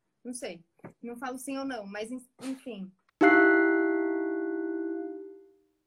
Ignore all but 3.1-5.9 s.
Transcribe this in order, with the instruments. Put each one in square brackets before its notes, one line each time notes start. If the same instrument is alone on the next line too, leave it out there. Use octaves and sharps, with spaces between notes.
[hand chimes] D#4 E4 G4 F5 F#6 C7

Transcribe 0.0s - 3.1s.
Não sei. Não falo sim ou não, mas enfim,